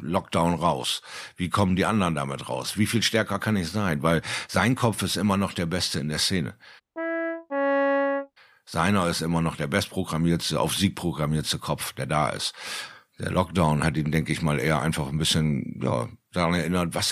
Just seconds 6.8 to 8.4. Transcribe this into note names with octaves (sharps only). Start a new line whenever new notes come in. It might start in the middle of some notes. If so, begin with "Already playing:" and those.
E4
C#4